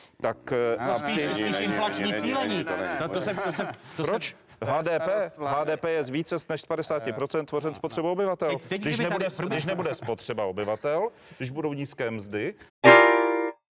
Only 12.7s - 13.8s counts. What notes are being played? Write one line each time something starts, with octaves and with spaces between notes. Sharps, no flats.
E4 F4 G4 A#4 D5 G#5